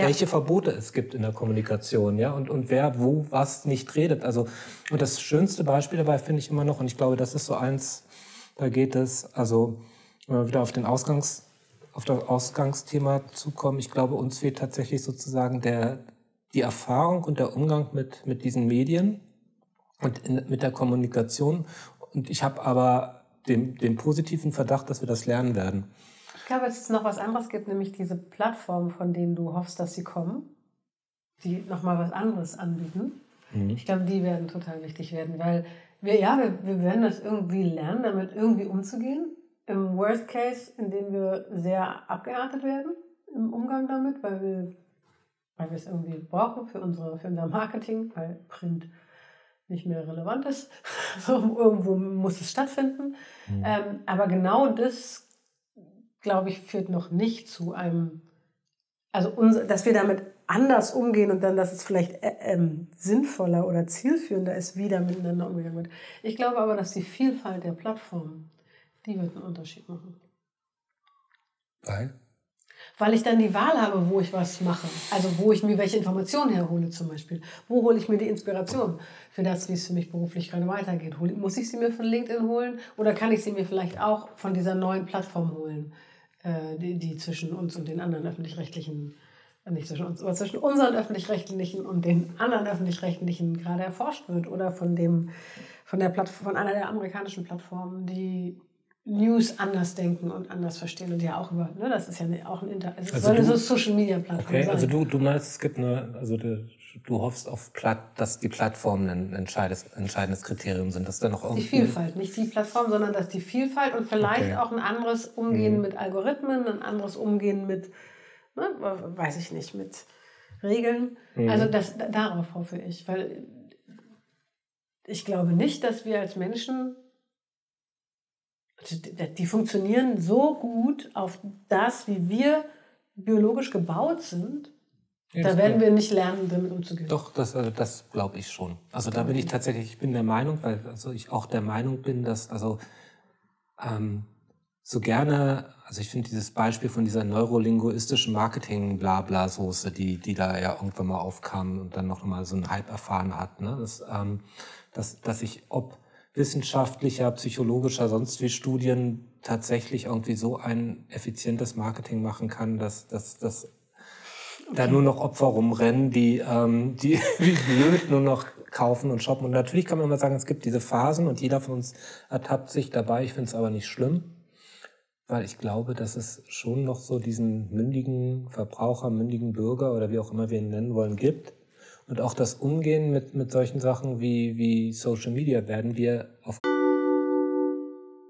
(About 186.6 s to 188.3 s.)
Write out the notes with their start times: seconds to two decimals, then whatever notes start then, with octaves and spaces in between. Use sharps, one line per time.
186.64 D4 F#4 B4 A5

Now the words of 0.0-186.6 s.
welche Verbote es gibt in der Kommunikation, ja, und, und wer wo was nicht redet. Also, und das schönste Beispiel dabei finde ich immer noch, und ich glaube, das ist so eins, da geht es, also, wenn wir wieder auf den Ausgangs, auf das Ausgangsthema zukommen, ich glaube, uns fehlt tatsächlich sozusagen der, die Erfahrung und der Umgang mit, mit diesen Medien und in, mit der Kommunikation. Und ich habe aber den, den positiven Verdacht, dass wir das lernen werden. Ich glaube, dass es noch was anderes gibt, nämlich diese Plattformen, von denen du hoffst, dass sie kommen, die nochmal was anderes anbieten. Mhm. Ich glaube, die werden total wichtig werden, weil wir, ja, wir, wir werden das irgendwie lernen, damit irgendwie umzugehen. Im Worst Case, indem wir sehr abgeartet werden im Umgang damit, weil wir, weil wir es irgendwie brauchen für, unsere, für unser Marketing, weil Print nicht mehr relevant ist. so, irgendwo muss es stattfinden. Mhm. Ähm, aber genau das, glaube ich, führt noch nicht zu einem, also unser, dass wir damit anders umgehen und dann, dass es vielleicht äh, ähm, sinnvoller oder zielführender ist, wieder miteinander umgegangen wird. Ich glaube aber, dass die Vielfalt der Plattformen die wird einen Unterschied machen. Weil? Weil ich dann die Wahl habe, wo ich was mache. Also wo ich mir welche Informationen herhole zum Beispiel. Wo hole ich mir die Inspiration für das, wie es für mich beruflich gerade weitergeht? Muss ich sie mir von LinkedIn holen oder kann ich sie mir vielleicht auch von dieser neuen Plattform holen, äh, die, die zwischen uns und den anderen öffentlich-rechtlichen, nicht zwischen uns, aber zwischen unseren öffentlich-rechtlichen und den anderen öffentlich-rechtlichen gerade erforscht wird oder von dem, von der Plattform, von einer der amerikanischen Plattformen, die News anders denken und anders verstehen und ja auch über, ne, das ist ja auch ein Inter, also, also soll eine so Social Media Plattform okay, sein. Also du, du meinst, es gibt eine, also du, du hoffst auf Platt, dass die Plattformen ein entscheidendes, entscheidendes Kriterium sind, dass da noch irgendwie... Die Vielfalt, nicht die Plattform, sondern dass die Vielfalt und vielleicht okay. auch ein anderes Umgehen mhm. mit Algorithmen, ein anderes Umgehen mit, ne, weiß ich nicht, mit Regeln. Mhm. Also das, darauf hoffe ich, weil ich glaube nicht, dass wir als Menschen die funktionieren so gut auf das, wie wir biologisch gebaut sind. Ja, da werden wir nicht lernen, damit umzugehen. Doch, das, also das glaube ich schon. Also da bin ich tatsächlich, ich bin der Meinung, weil also ich auch der Meinung bin, dass also ähm, so gerne, also ich finde dieses Beispiel von dieser neurolinguistischen Marketing-Blabla-Soße, die, die da ja irgendwann mal aufkam und dann noch mal so einen Hype erfahren hat, ne? dass, ähm, dass, dass ich, ob wissenschaftlicher, psychologischer, sonst wie Studien tatsächlich irgendwie so ein effizientes Marketing machen kann, dass, dass, dass okay. da nur noch Opfer rumrennen, die, ähm, die wie blöd nur noch kaufen und shoppen. Und natürlich kann man immer sagen, es gibt diese Phasen und jeder von uns ertappt sich dabei. Ich finde es aber nicht schlimm, weil ich glaube, dass es schon noch so diesen mündigen Verbraucher, mündigen Bürger oder wie auch immer wir ihn nennen wollen, gibt Und auch das Umgehen mit, mit solchen Sachen wie, wie Social Media werden wir auf